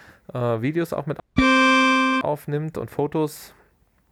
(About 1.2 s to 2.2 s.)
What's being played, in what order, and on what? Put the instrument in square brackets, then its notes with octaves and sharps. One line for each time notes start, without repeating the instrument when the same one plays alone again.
[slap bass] C4 [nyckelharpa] C5 D6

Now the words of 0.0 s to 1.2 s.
äh, Videos auch mit